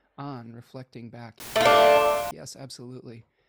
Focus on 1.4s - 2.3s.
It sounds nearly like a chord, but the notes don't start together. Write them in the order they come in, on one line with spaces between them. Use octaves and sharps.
A3 F4 D4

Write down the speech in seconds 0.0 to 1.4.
on reflecting back.